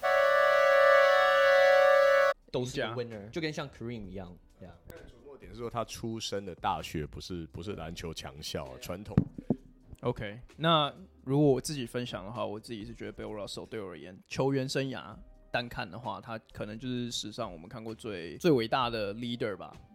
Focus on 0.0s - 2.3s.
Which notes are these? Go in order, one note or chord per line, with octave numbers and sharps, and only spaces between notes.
C#5 D5 E5 F#5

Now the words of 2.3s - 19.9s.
都是 winner，就跟像 Kareem 一样。这样。瞩目点是说他出生的大学不是不是篮球强校传统。OK，那如果我自己分享的话，我自己是觉得 Bill Russell 对我而言，球员生涯 单看的话，他可能就是史上我们看过最最伟大的 leader 吧。